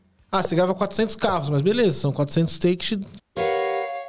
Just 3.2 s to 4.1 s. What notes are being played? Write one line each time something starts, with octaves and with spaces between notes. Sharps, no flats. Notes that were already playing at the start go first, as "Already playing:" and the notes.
G4 A#4 B4 C#5 F5 F#5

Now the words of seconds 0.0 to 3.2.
Ah, você grava 400 carros, mas beleza, são 400 takes de